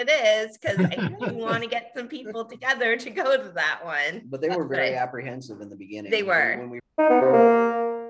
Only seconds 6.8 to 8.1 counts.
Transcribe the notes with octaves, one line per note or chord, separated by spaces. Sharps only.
D#4
B3
C3
A#3